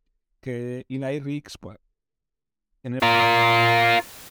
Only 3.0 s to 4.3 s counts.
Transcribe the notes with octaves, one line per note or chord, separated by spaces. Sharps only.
F4 A#4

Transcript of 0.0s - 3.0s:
que Eli Riggs, pues, tiene